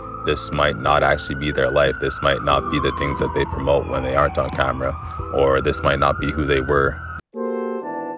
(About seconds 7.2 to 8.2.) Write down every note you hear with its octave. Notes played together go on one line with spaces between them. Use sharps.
A#3 F#4 G4 A4 C5
G#1 E3 B3 D4 A5